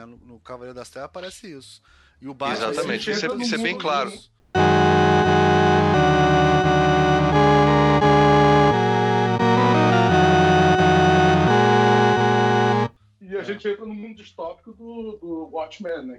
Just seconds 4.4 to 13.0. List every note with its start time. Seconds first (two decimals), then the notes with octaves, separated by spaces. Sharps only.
4.55 F#2 D#3 G#3 F#4
5.25 F#2 D#3 G#3
5.93 D#2 D3 F#3 F#4
6.63 D#2 D3 F#3
7.32 D2 D3 G#3 G#4
7.67 A#4
8.01 D2 D3 G#3 G#4
8.71 A#2 F#3
9.39 A#2 F#3 A#3
9.57 B3
9.74 D#4
9.92 F4
10.09 F2 D#3 F#3 F#4
10.78 F2 D#3 F#3
11.47 A#2 G#3 F#4
12.17 A#2 G#3